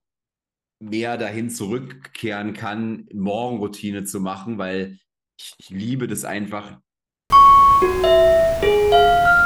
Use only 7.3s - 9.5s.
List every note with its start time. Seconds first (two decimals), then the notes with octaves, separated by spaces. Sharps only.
7.32 C#6
7.82 F#4
8.04 E5
8.63 G#4
8.92 F5
9.25 F6